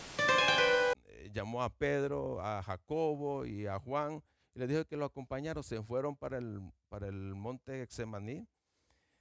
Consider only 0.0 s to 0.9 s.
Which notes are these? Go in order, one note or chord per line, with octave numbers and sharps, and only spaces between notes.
D5
C5
G#5
G5
B4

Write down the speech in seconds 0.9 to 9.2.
llamó a Pedro, a Jacobo y a Juan y les dijo que lo acompañaron, se fueron para el, para el monte Exemaní